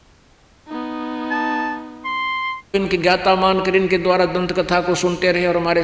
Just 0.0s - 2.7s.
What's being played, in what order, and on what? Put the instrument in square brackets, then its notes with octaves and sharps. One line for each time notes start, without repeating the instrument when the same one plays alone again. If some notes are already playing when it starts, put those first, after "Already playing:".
[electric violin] B3 D#4
[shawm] A5
C6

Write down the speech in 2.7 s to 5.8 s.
इनकी ज्ञाता मानकर, इनके द्वारा दंत कथा को सुनते रहे और हमारे